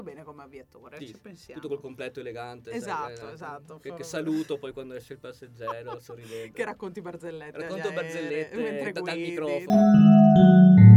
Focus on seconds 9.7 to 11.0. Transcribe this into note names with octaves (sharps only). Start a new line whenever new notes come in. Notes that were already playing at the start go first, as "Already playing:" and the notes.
Already playing: G#3 E5 F#5
D#3
F#3
A2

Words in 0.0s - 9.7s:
bene come aviatore, Sì, ci pensiamo. Tutto col completo elegante. sai, Esatto, eh, esatto, Che, che saluto poi quando esce il passeggero, sorridendo. Che racconti barzellette. Racconto aerei, barzellette mentre da- dal guidi, microfono,